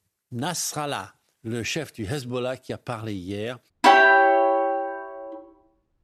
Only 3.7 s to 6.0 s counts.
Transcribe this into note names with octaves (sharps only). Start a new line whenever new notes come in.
E4 G4 C#5 G5